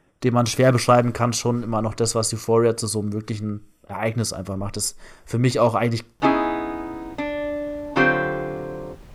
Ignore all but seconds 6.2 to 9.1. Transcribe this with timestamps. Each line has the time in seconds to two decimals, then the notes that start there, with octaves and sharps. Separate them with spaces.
6.22 B3 C#4 D#4 E4 G#4
7.18 D4
7.96 D3 F#3 C4 F4 G4 C5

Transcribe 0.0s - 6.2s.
den man schwer beschreiben kann, schon immer noch das, was Euphoria zu so einem wirklichen Ereignis einfach macht. Das für mich auch eigentlich